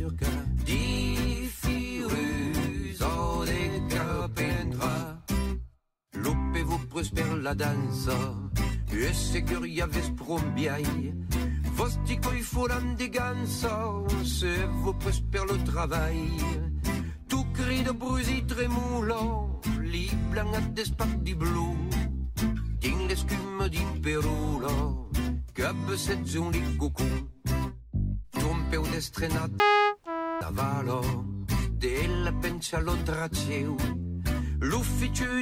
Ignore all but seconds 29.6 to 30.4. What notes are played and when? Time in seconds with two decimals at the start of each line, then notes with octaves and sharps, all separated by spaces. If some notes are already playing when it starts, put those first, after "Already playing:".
Already playing: G#4
30.07 E4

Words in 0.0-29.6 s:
di firuso de carpentra. Lupevo prus per la danza, e se curiaves prombiai. Vosti coi foran de gansa, se vous prus per le travail. Tu cri de brusi tremulo, li blanc des di blu. Din l'escume di perulo, cap set un li cucù. Trompeu d'estrenat